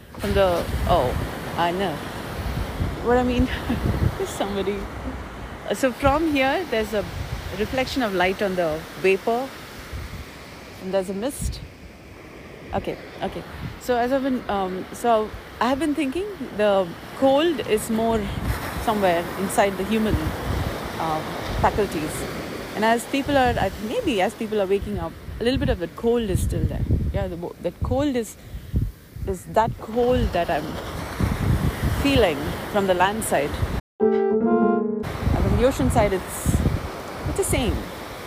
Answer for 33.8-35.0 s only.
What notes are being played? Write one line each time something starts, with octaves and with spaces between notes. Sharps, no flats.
A3 G4
A3
A#3
A3 F4
G#3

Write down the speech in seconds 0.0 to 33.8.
from the oh i know what i mean somebody so from here, there's a reflection of light on the vapor, and there's a mist. Okay, okay. So as I've been, um, so I have been thinking the cold is more somewhere inside the human um, faculties, and as people are, maybe as people are waking up, a little bit of the cold is still there. Yeah, the, that cold is is that cold that I'm feeling from the land side,